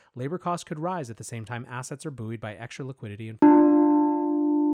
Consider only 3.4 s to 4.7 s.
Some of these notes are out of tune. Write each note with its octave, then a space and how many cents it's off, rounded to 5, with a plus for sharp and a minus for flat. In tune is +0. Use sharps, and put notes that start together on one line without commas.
D4 +15 F4 +0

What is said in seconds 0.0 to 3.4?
labor costs could rise at the same time assets are buoyed by extra liquidity and